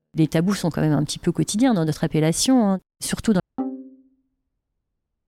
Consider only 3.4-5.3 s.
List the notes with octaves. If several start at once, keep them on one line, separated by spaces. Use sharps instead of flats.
C4 C#4 G4 C5 D5